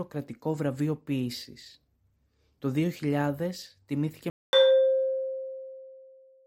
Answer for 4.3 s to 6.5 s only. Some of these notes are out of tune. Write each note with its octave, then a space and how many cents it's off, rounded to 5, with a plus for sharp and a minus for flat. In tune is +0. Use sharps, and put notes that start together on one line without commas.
C5 +15